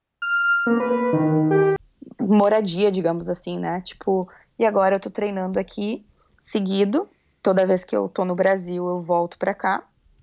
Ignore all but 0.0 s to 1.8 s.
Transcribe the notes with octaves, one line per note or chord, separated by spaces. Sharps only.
F6
A#3
B4
D#3
G4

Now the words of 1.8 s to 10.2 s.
moradia, digamos assim, né? Tipo, e agora eu tô treinando aqui seguido. Toda vez que eu tô no Brasil, eu volto para cá